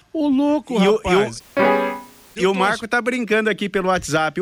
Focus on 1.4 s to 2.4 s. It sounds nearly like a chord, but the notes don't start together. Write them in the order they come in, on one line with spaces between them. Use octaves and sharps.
C#4 G3 B3 G#4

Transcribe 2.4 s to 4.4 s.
e o, e o Marco tá brincando aqui pelo WhatsApp.